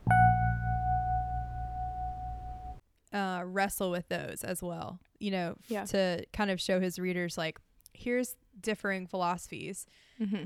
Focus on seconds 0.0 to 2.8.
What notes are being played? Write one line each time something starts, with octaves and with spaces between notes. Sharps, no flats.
A#1 F#5